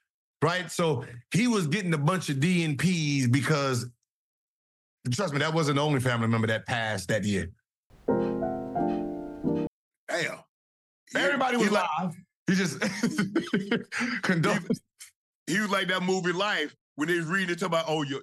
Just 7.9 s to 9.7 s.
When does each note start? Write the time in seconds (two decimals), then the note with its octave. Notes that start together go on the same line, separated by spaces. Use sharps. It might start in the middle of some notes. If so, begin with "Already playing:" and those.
8.08 C3 F3 G#3 C4 A#4 C5
8.42 E5 F#5
8.75 F3 A3 D4 F5 G5
9.44 E3 G3 A#3 D4